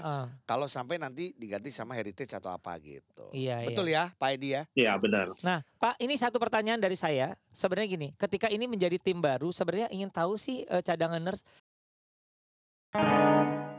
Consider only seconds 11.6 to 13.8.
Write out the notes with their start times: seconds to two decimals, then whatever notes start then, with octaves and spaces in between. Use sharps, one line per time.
12.95 G#3
12.98 D#4
13.02 D#3
13.06 D3
13.10 B3